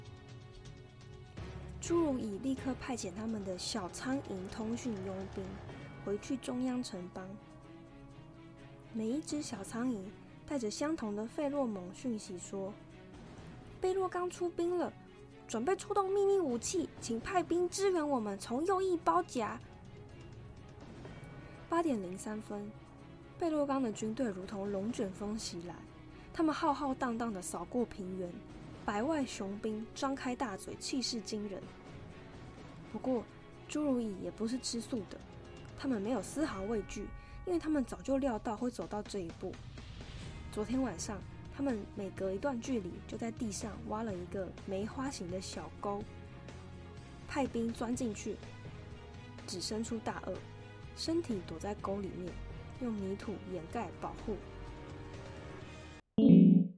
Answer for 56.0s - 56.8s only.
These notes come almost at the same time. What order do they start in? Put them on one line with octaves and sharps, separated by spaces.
A3 C#4 B3 F3 G3